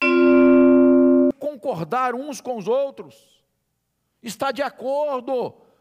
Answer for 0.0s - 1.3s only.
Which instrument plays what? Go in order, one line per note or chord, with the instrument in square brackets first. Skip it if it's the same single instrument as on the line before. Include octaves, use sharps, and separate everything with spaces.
[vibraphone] C4 F4 D5